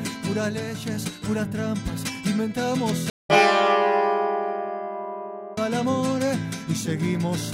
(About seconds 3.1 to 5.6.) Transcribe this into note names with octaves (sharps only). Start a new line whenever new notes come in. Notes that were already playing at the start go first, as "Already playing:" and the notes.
G3 G#3 F4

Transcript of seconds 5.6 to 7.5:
al amor y seguimos